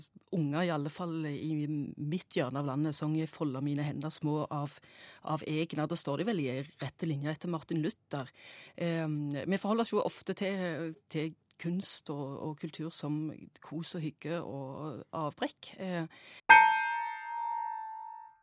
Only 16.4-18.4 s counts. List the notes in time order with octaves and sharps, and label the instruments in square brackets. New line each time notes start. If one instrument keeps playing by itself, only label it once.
[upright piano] A5 A#5 G6 C7 C#7 D#7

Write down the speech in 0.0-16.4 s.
unger, i alle fall i mitt hjørne av landet, sang 'Folda mine hender' enda små av, av Egner. Da står de vel i rette linje etter Martin Luther. Eh, vi forholder oss jo ofte til, til kunst og, og, kultur som kos og hygge og avbrekk. Eh,